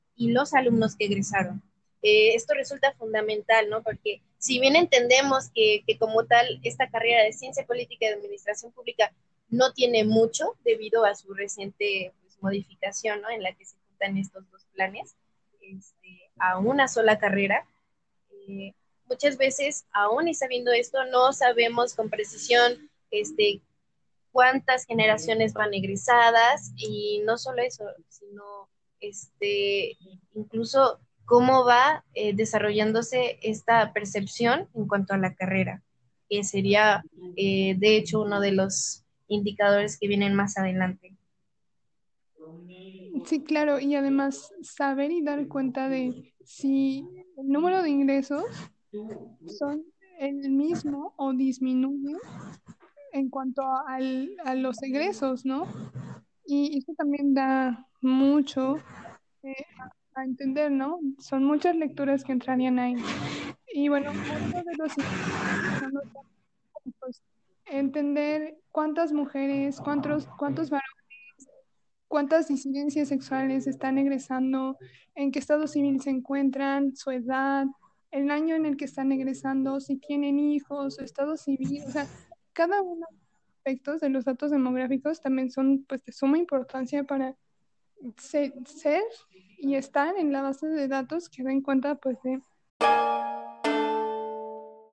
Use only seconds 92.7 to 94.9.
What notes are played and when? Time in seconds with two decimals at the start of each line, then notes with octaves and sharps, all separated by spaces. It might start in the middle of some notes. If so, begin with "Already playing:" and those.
92.81 A#3 D5 D#5 G#5
93.64 A3 D4 A4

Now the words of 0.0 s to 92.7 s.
y los alumnos que egresaron. Eh, esto resulta fundamental, ¿no? Porque si bien entendemos que, como tal esta carrera de ciencia política y administración pública no tiene mucho debido a su reciente pues, modificación, ¿no? En la que se juntan estos dos planes este, a una sola carrera. Eh, muchas veces, aún y sabiendo esto, no sabemos con precisión este, cuántas generaciones van egresadas y no solo eso, sino este, incluso cómo va eh, desarrollándose esta percepción en cuanto a la carrera, que sería, eh, de hecho, uno de los indicadores que vienen más adelante. Sí, claro, y además saber y dar cuenta de si el número de ingresos son el mismo o disminuye en cuanto a los egresos, ¿no? Y eso también da mucho eh, a, entender, ¿no? Son muchas lecturas que entrarían ahí. Y bueno, uno de los pues, entender cuántas mujeres, cuántos, cuántos varones, cuántas disidencias sexuales están egresando, en qué estado civil se encuentran, su edad, el año en el que están egresando, si tienen hijos, su estado civil, o sea, cada uno de los aspectos de los datos demográficos también son pues de suma importancia para ser, y estar en la base de datos que den cuenta pues de,